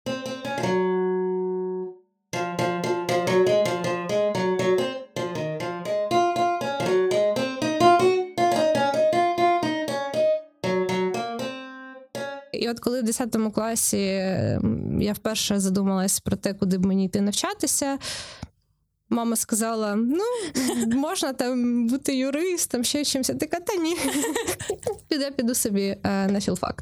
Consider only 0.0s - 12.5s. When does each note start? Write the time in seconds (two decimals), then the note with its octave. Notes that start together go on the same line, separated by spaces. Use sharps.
0.06 C4
0.26 C4
0.45 C#4
0.58 F3
0.63 F#3
2.33 F3
2.59 F3
2.84 F3
3.09 F3
3.27 F#3
3.46 G#3
3.65 F3
3.84 F3
4.09 G#3
4.35 F#3
4.59 F#3
4.78 C4
5.16 F3
5.35 D#3
5.60 F3
5.85 G#3
6.11 F4
6.36 F4
6.61 C#4
6.80 F3
6.86 F#3
7.11 G#3
7.36 C4
7.62 D#4
7.80 F4
7.99 F#4
8.38 F4
8.51 C#4
8.56 D#4
8.75 C#4
8.94 D#4
9.13 F4
9.38 F4
9.63 D#4
9.88 C#4
10.13 D#4
10.64 F#3
10.89 F#3
11.14 A#3
11.39 C4
12.15 C#4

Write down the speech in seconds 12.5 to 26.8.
І от коли в 10 класі я вперше задумалась про те, куди б мені йти навчатися. Мама сказала: ну, можна там бути юристом, ще чимось. Я така, та ні. Піде, піду собі е, на філфак.